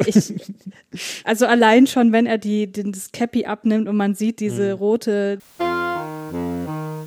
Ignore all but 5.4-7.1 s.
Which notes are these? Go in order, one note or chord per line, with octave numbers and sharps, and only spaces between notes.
F2 F4
D#3
F2
D#3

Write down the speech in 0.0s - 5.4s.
Ich, also allein schon, wenn er die, den, das Cappy abnimmt und man sieht diese rote